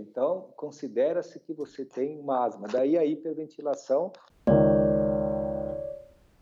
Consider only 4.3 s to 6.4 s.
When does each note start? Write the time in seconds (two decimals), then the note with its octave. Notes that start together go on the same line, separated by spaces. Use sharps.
4.47 C#2 D#3 C#5 D5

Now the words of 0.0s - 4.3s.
Então, considera-se que você tem uma asma. Daí a hiperventilação,